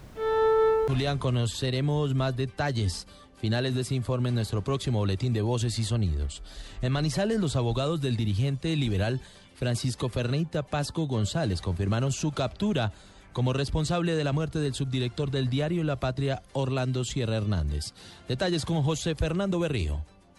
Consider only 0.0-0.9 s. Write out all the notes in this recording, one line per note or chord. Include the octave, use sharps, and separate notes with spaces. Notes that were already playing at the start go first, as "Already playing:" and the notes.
A4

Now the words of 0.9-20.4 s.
Julián, conoceremos más detalles finales de ese informe en nuestro próximo boletín de voces y sonidos. En Manizales, los abogados del dirigente liberal Francisco Ferneita Pasco González confirmaron su captura como responsable de la muerte del subdirector del diario La Patria, Orlando Sierra Hernández. Detalles con José Fernando Berrío.